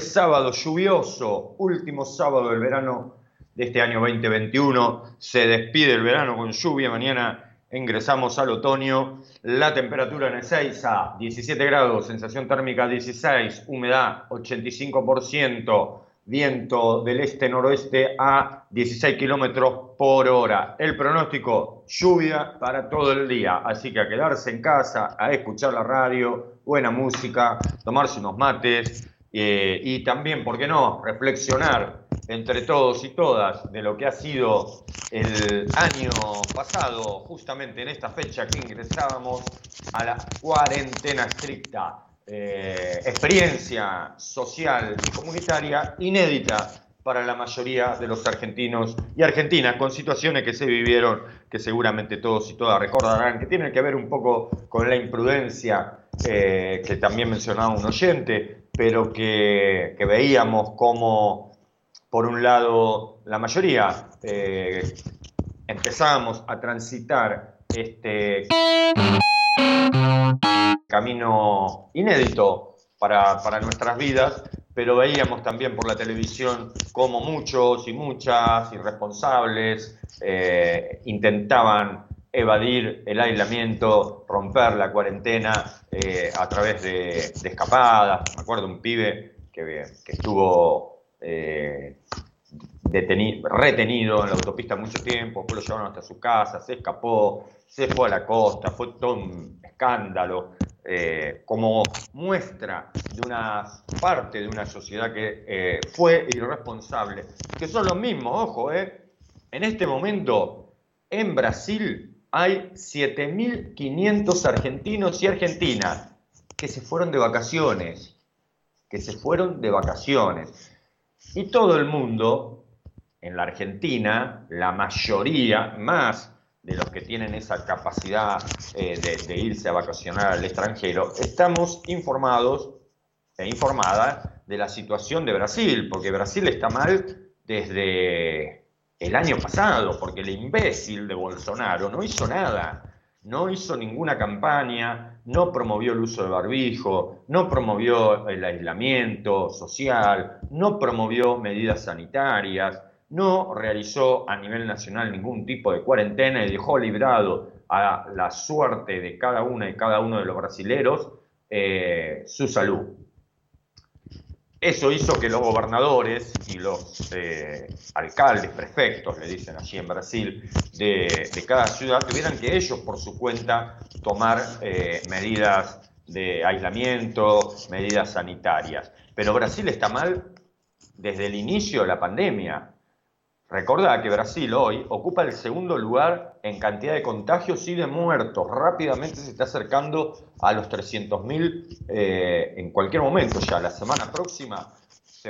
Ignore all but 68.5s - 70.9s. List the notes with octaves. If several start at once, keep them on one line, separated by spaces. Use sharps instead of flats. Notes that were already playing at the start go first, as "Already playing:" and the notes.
E4
G#2 G3
G#5
C4 C#5
C3
D#4 G#5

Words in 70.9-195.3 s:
camino inédito para nuestras vidas pero veíamos también por la televisión cómo muchos y muchas irresponsables eh, intentaban evadir el aislamiento, romper la cuarentena eh, a través de, escapadas. Me acuerdo un pibe que, estuvo eh, retenido en la autopista mucho tiempo, después lo llevaron hasta su casa, se escapó, se fue a la costa, fue todo un escándalo. Eh, como muestra de una parte de una sociedad que eh, fue irresponsable, que son los mismos, ojo, eh. en este momento en Brasil hay 7.500 argentinos y argentinas que se fueron de vacaciones, que se fueron de vacaciones. Y todo el mundo, en la Argentina, la mayoría, más de los que tienen esa capacidad eh, de, irse a vacacionar al extranjero, estamos informados e informadas de la situación de Brasil, porque Brasil está mal desde el año pasado, porque el imbécil de Bolsonaro no hizo nada, no hizo ninguna campaña, no promovió el uso de barbijo, no promovió el aislamiento social, no promovió medidas sanitarias, no realizó a nivel nacional ningún tipo de cuarentena y dejó librado a la suerte de cada una y cada uno de los brasileros eh, su salud. Eso hizo que los gobernadores y los eh, alcaldes, prefectos, le dicen allí en Brasil, de, cada ciudad, tuvieran que ellos por su cuenta tomar eh, medidas de aislamiento, medidas sanitarias. Pero Brasil está mal desde el inicio de la pandemia. Recordá que Brasil hoy ocupa el segundo lugar en cantidad de contagios y de muertos. Rápidamente se está acercando a los 300.000 eh, en cualquier momento ya. La semana próxima se